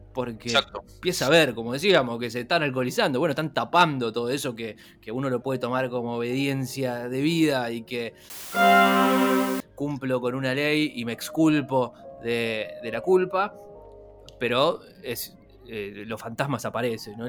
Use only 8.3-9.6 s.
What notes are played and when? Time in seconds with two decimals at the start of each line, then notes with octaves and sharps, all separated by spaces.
8.54 G3 C4 F5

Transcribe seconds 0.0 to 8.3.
porque empieza a ver, como decíamos, que se están alcoholizando, bueno, están tapando todo eso que, uno lo puede tomar como obediencia de vida y que